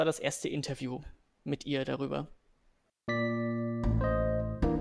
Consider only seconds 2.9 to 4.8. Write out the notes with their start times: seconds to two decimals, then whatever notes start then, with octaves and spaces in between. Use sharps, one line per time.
3.08 A#2 D5 B6
3.83 A1
4.01 C5 D#5
4.62 E3 A#3 D4